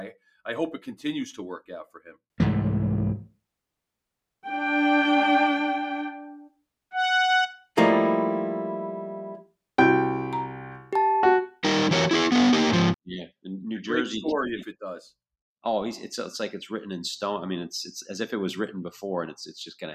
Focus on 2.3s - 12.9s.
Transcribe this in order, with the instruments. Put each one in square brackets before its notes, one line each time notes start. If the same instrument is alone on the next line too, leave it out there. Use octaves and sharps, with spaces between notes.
[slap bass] C2 G#2 E3 A3
[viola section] D4 G5
[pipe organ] F#5
[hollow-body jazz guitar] F3 G3 A3 A#3 D#4 E4
[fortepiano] C2 G5 [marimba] E4 F#4
[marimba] A#5
[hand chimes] G4 A5
[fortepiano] F#4
[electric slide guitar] G3 D#4 A#4
E3 F#3 G4 A#4 C#5
E4 G4 G#4
B3 D4 A4
A#3 D#4 G4
G#2 F3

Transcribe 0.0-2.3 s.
I I hope it continues to work out for him.